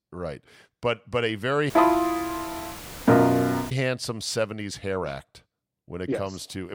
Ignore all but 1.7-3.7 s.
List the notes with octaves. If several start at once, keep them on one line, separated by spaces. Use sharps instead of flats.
E4 F4 A5 B5 C6 D#6
F#2 B2 F4 A#4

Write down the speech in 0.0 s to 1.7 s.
right. But but a very